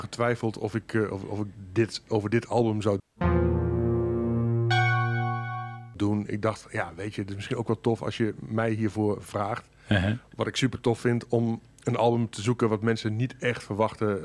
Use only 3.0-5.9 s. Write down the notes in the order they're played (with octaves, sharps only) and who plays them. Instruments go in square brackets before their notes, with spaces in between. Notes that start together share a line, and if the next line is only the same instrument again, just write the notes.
[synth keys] E2 F3 [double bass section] A#2
[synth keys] F#5 G5 C#6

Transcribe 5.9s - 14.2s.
doen. Ik dacht, ja, weet je, het is misschien ook wel tof als je mij hiervoor vraagt. Uh-huh. Wat ik super tof vind om een album te zoeken wat mensen niet echt verwachten